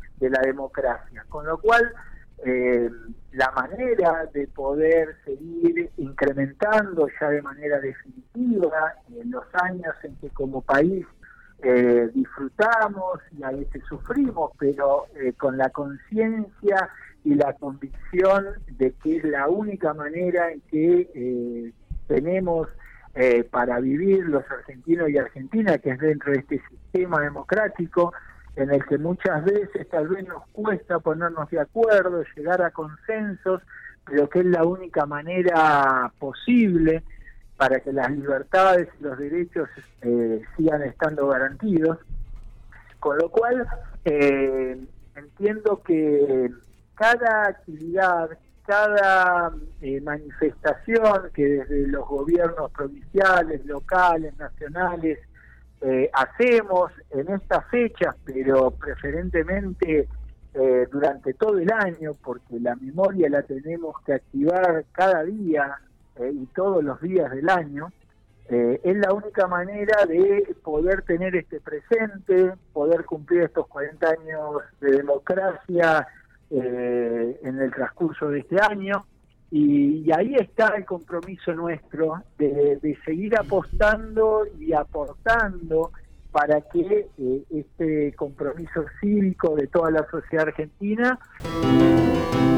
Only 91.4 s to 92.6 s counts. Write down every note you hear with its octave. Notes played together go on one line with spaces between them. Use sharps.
E3
C3
F2
B3
E3
C3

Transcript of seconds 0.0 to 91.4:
de la democracia. Con lo cual, eh, la manera de poder seguir incrementando ya de manera definitiva en los años en que como país eh, disfrutamos y a veces sufrimos, pero eh, con la conciencia y la convicción de que es la única manera en que tenemos para vivir los argentinos y argentinas, que es dentro de este sistema democrático, en el que muchas veces tal vez nos cuesta ponernos de acuerdo, llegar a consensos, pero que es la única manera posible para que las libertades y los derechos eh, sigan estando garantidos. Con lo cual, eh, entiendo que cada actividad, cada eh, manifestación que desde los gobiernos provinciales, locales, nacionales, eh, hacemos en estas fechas, pero preferentemente eh, durante todo el año, porque la memoria la tenemos que activar cada día eh, y todos los días del año, es la única manera de poder tener este presente, poder cumplir estos 40 años de democracia en el transcurso de este año y, ahí está el compromiso nuestro de, seguir apostando y aportando para que eh, este compromiso cívico de toda la sociedad argentina